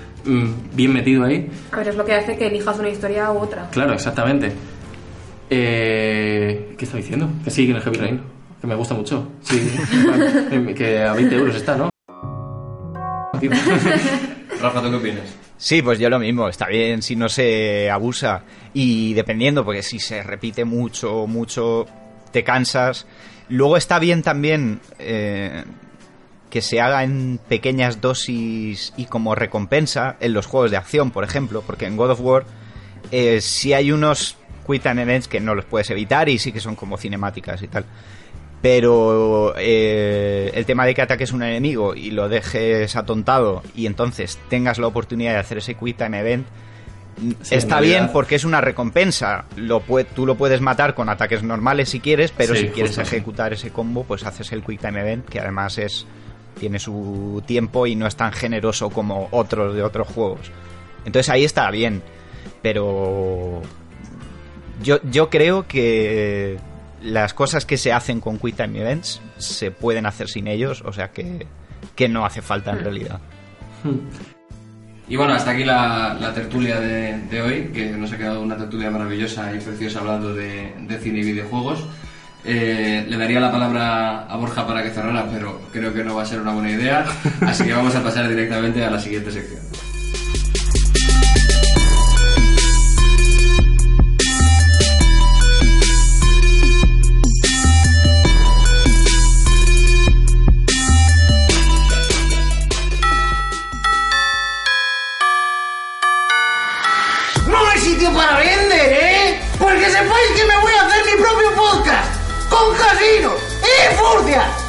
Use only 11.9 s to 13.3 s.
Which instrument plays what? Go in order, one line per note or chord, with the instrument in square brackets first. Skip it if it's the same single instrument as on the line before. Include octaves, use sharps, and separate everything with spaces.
[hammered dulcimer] F#2 D#5 D6
[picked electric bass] G#1 A2 C#3
F#1 E3
[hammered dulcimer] F#4 C5